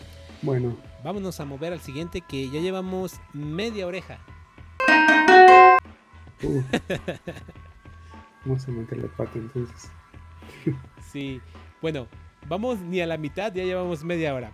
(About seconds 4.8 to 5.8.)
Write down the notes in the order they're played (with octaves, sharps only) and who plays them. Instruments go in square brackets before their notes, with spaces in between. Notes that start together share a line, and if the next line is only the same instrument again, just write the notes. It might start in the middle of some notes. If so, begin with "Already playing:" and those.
Already playing: [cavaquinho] C5
D#4
D#4
F#4
C5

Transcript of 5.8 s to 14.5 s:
Uh. Vamos a meterle pata entonces. sí. Bueno, vamos ni a la mitad, ya llevamos media hora.